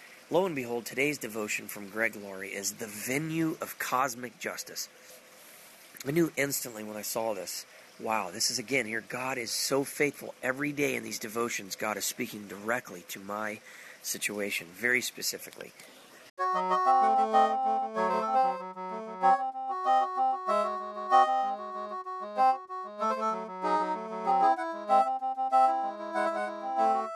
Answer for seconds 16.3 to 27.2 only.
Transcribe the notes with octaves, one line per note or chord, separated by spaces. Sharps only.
F#4 C#5
F#3 D#5
F#4 D#5
C4 E5
A3 F#5
A3 E5
C4 D#5
C4
A3
A3
F#3 C#5
A3 C5
A4
C4
C5
F#3
F#3
F#3
A3
F#3
C4 C#5
C4
C4
F#4
C4 D#5
F#4
C4
F#4
G#3 E5
F#4
G#3
F#4
C4 D#5
C4
G#3
F#4
G#3
F#4
F#4
G#3
C4 C5
F#4
F#4
G#3
A3 A4
C5
A3 A4
F#3
F#3
D#4 G#4
F#3
A3
F#3
C4 G#4
E4 G#4
E4 F#5
G#3
C4 E5
C4
C4
C4
C4 E5
E4
G#3
E4
G#3 F#5
E5
G#3 F#5
E4
C4
A3 E5
F#4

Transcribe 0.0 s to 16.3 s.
Lo and behold, today's devotion from Greg Laurie is the venue of cosmic justice. I knew instantly when I saw this, wow, this is again here. God is so faithful. Every day in these devotions, God is speaking directly to my situation, very specifically.